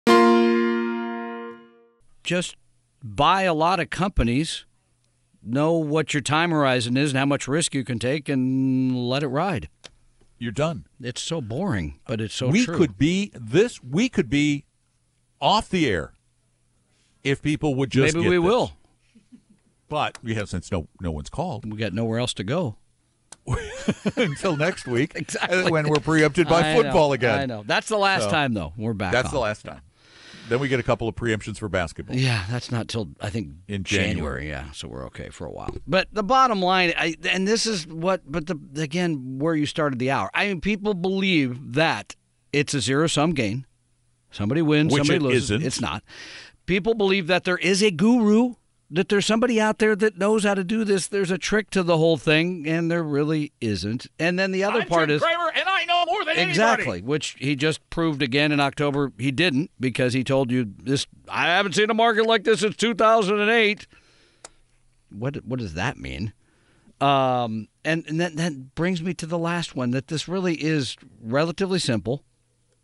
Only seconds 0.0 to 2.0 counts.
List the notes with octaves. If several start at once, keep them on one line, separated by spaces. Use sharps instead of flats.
A#3 F4 C6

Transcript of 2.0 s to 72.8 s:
just buy a lot of companies, know what your time horizon is and how much risk you can take, and let it ride. You're done. It's so boring, but it's so we true. could be this. We could be off the air if people would just. Maybe we this. will. But we have since no no one's called We got nowhere else to go. until next week. Exactly. when we're preempted by I know, football again. I know. That's the last So, time, though. We're back. That's on. the last time. Then we get a couple of preemptions for basketball. Yeah, that's not till I think In January. January. Yeah, so we're okay for a while. But the bottom line, I, and this is what, but the again where you started the hour. I mean, people believe that it's a zero sum game. Somebody wins, Which somebody it loses. isn't. It's not. People believe that there is a guru, that there's somebody out there that knows how to do this. There's a trick to the whole thing, and there really isn't. And then the other part is Cramer, and I know more than Exactly, which he just proved again in October. He didn't because he told you this. I haven't seen a market like this since 2008. What what does that mean? Um, and and that that brings me to the last one. That this really is relatively simple.